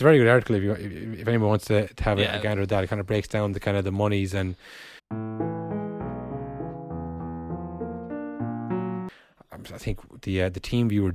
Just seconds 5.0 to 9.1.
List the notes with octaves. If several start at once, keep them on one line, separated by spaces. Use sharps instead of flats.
A2
E3
G#3
B1
C#3
E3
E2
E2
F3
A#3
D4
A#2
F#3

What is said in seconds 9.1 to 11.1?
um, I think the uh, the TeamViewer